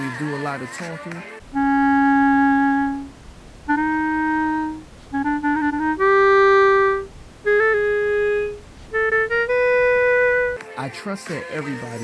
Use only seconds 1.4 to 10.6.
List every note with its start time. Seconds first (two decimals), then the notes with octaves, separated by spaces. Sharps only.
1.55 C#4
3.69 D4
3.77 D#4
5.13 C#4
5.24 D4
5.43 D4
5.55 D#4
5.61 D4
5.72 D4
5.80 D#4
5.98 G4
7.46 G#4
7.60 A4
7.73 G#4
8.93 A4
9.12 A4
9.30 A#4
9.49 B4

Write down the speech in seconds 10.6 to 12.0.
I trust that everybody